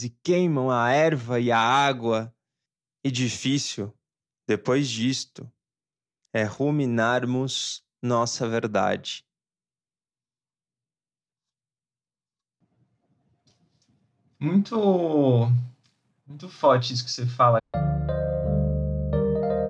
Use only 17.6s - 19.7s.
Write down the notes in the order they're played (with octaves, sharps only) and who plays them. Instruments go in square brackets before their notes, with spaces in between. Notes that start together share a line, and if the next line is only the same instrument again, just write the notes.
[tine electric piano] D2 D3 F3 D5 F5
C5 D#5
D2 D3 G3
D#2 D#3 G3 A#4 D5
D#5
F5
C5 D#5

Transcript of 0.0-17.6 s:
e queimam a erva e a água. E difícil, depois disto, é ruminarmos nossa verdade. Muito muito forte isso que você fala,